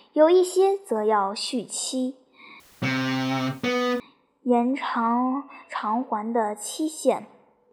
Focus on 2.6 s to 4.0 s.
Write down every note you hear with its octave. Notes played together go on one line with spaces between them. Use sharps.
C3
B3